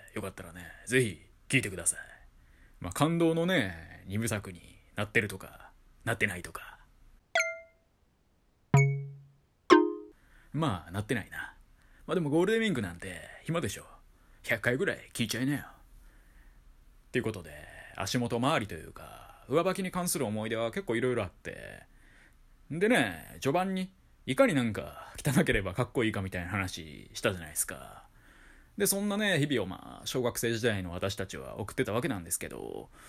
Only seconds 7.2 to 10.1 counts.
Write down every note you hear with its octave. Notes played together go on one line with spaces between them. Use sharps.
E5 F6 C7
C#3 C#7
D#4 F4 G#4 C6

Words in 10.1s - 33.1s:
まあ、なってないな。まあでもゴールデンウィンクなんて暇でしょ。100回ぐらい聞いちゃいなよ。っていうことで、足元周りというか、上履きに関する思い出は結構いろいろあって、でね、序盤に、いかになんか汚ければかっこいいかみたいな話したじゃないですか。で、そんなね、日々をまあ、小学生時代の私たちは送ってたわけなんですけど、